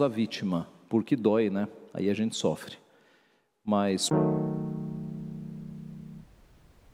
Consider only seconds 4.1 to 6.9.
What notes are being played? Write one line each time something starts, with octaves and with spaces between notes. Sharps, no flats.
D#3 F#3 A3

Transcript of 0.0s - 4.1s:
a vítima, porque dói, né? Aí a gente sofre. Mas